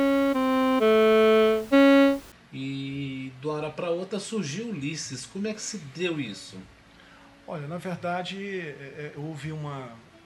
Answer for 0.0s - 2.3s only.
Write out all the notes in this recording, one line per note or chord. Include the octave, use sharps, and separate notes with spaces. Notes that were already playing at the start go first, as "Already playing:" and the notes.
Already playing: C#4
C4
A3
C#4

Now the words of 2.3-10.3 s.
e de uma hora para outra surgiu Ulisses. Como é que se deu isso? Olha, na verdade, é, é, houve uma,